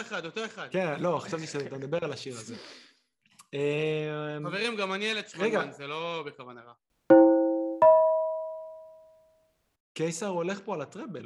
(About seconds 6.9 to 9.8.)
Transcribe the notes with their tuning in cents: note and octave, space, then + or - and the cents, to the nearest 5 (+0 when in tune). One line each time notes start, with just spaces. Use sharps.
E4 -10 C5 +20 G5 +0
D#5 +40 B5 -20